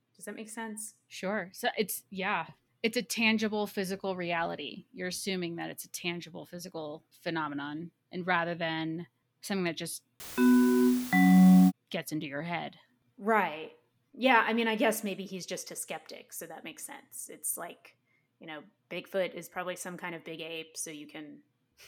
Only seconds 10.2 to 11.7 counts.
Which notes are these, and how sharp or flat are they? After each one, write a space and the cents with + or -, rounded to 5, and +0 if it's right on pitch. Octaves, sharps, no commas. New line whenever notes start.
B3 +15 F#4 +15
F#3 +0 C#4 +0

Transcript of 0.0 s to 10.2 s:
Does that make sense? Sure. So it's yeah, it's a tangible physical reality. You're assuming that it's a tangible physical phenomenon and rather than something that just